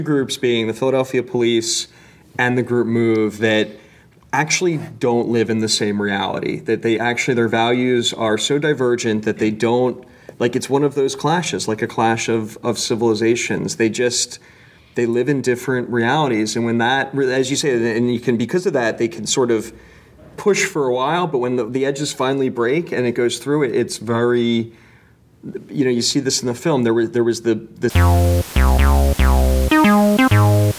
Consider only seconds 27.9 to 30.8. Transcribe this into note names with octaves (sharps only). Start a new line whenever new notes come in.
F2
C2
C#2
C2
D#4
G#3
C4
G#2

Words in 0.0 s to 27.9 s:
groups being the philadelphia police and the group move that actually don't live in the same reality that they actually their values are so divergent that they don't like it's one of those clashes like a clash of of civilizations. They just they live in different realities. And when that as you say and you can because of that they can sort of push for a while but when the, the edges finally break and it goes through it it's very you know you see this in the film. There was there was the the